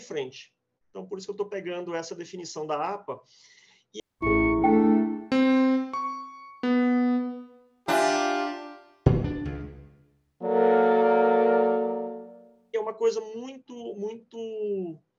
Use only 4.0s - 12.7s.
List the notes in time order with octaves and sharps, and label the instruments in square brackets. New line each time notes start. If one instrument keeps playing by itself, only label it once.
[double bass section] A1 [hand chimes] E4 G#4 [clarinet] C#6
[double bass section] A3 [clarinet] D4 [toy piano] G5
[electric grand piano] C4
C#6
B3
[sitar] D4 [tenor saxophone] F4 [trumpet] G4 [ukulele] E5 G#5 A#5
[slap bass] A#2
D4
C#2
[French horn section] F#3 A#3 A4 A#4 D5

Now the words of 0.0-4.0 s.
frente. Então, por isso eu estou pegando essa definição da APA. E